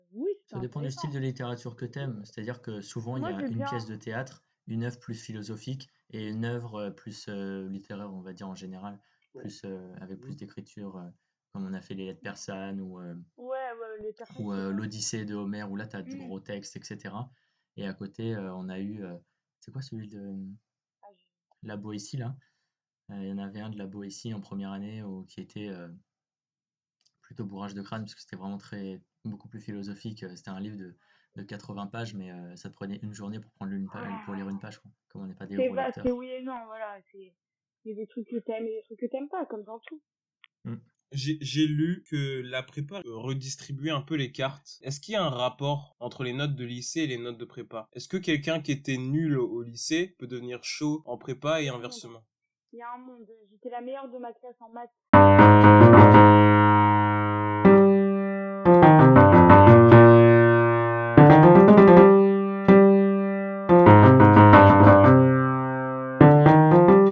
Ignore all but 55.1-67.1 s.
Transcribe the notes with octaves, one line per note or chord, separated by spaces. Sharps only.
G2
G#2
G#2
A#2
G2
G#2
G#2
G3
F3
D#3
C3
G2
F2
G2
A#2
A#2
D3
D#3
F3
G3
G#3
G3
F3
G3
G3
F3
G#2
C3
G#2
G#2
G2
G2
G#2
G2
C3
D3
D#3
F3
G3